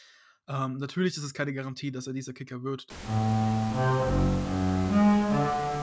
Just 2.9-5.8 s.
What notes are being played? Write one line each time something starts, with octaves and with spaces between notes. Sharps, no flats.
A2
C3
F#1
F#2
G#3
D3